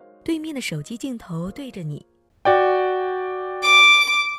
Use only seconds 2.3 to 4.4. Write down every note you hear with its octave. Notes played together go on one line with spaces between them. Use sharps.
F#4 D5 G5
D6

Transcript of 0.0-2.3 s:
对面的手机镜头对着你，